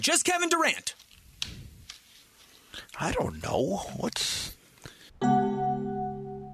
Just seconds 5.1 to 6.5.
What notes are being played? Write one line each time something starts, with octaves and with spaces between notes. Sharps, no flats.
C#3 G#3 B3 G4 F#5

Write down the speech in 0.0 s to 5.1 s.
Just Kevin Durant. I don't know. What's